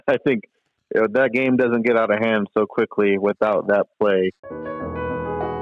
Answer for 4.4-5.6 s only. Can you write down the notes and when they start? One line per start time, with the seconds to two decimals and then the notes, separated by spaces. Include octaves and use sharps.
4.43 C#5
4.50 D#2 B4
4.65 C#5
4.79 E1 C#5
4.96 B4
5.10 E1
5.25 G#4
5.41 F#4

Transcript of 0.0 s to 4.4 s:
I think that game doesn't get out of hand so quickly without that play.